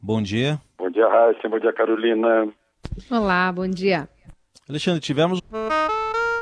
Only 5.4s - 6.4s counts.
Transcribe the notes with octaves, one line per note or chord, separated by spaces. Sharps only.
A3
D#4
A4
A#4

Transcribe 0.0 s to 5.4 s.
bom dia. Bom dia, Raíssa. Bom dia, Carolina. Olá, bom dia. Alexandre, tivemos